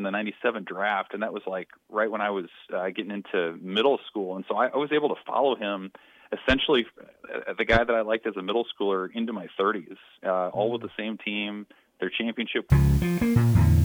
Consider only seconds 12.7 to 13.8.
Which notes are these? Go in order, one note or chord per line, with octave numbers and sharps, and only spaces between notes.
C#2 C#3 F3
F3
A#3
A#2
E2 A2 D3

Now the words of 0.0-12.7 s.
in the '97 draft, and that was like right when I was uh, getting into middle school, and so I, I was able to follow him essentially uh, the guy that I liked as a middle schooler into my 30s, uh, all with mm-hmm. the same team. Their championship